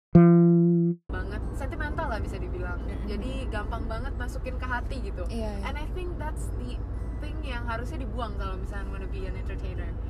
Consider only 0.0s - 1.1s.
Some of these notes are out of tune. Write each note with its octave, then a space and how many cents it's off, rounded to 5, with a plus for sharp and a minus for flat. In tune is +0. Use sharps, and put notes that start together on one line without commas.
F3 -35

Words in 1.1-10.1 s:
banget sentimental lah bisa dibilang Mm-mm. jadi gampang banget masukin ke hati gitu Iya, iya. and I think that's the thing yang harusnya dibuang kalau misalnya wanna be an entertainer